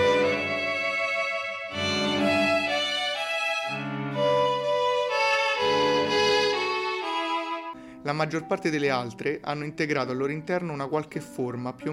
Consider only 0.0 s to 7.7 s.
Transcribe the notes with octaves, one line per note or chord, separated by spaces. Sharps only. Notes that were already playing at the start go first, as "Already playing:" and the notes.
Already playing: F#2 D3 G#3 B4 D5
C#5 E5
F#2 D3 G#3 D4 D5 F#5
E5 G#5
D5 F#5
E5 G#5
C#3 G#3 D4
B4 D5
B4 D5
A4 C#5
F#2 D3 A3 G#4 B4
G#4 B4
F#4 A4
E4 G#4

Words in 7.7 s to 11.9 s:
La maggior parte delle altre hanno integrato al loro interno una qualche forma più o